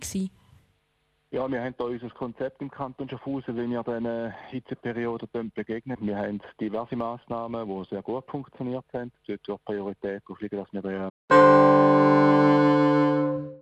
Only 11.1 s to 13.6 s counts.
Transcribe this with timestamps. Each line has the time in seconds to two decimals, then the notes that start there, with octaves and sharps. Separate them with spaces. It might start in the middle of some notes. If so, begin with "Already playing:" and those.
11.31 D3 G3 C5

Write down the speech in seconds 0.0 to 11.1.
sein? Ja, wir haben da unser Konzept im Kanton Schaffhausen, wenn wir diesen Hitzeperiode begegnen. Wir haben diverse Massnahmen, die sehr gut funktioniert haben. Dort wird Priorität darauf liegen, dass wir das